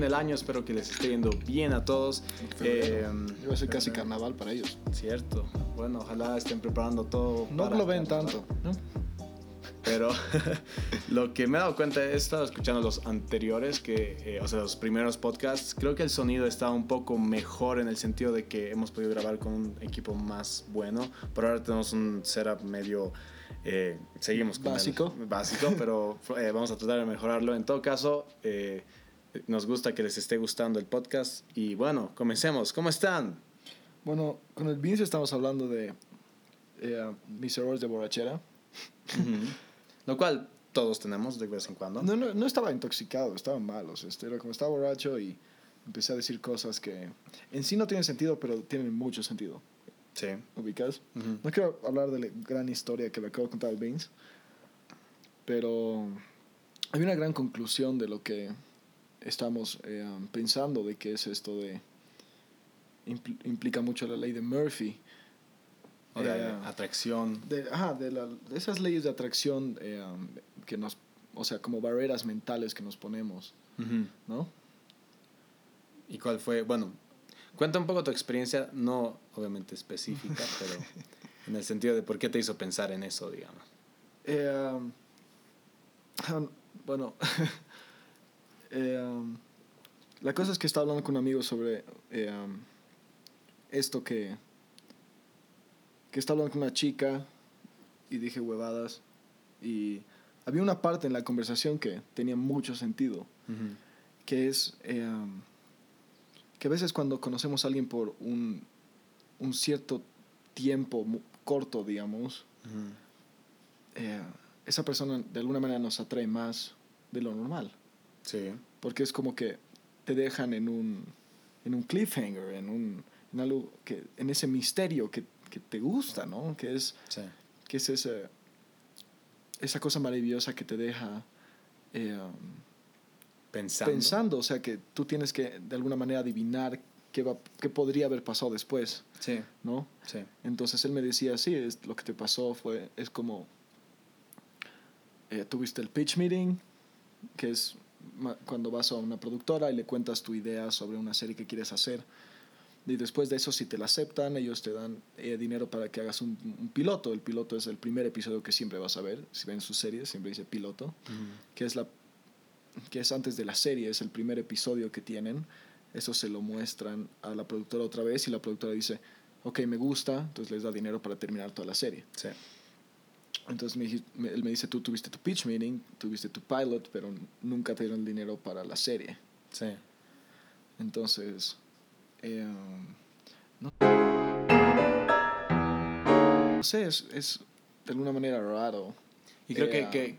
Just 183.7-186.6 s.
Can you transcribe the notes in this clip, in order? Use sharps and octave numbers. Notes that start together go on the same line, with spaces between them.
C#3 G#3 E4 F#4 G#4 C5
E1 E2 A#3 G#4 C7 E7
D4 B4
D5 A#5 E6 G#6
E2
D3 A#3 D#4 G#4 C#5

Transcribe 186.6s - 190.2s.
sé, es, es de alguna manera raro. Y creo que- Eh, que-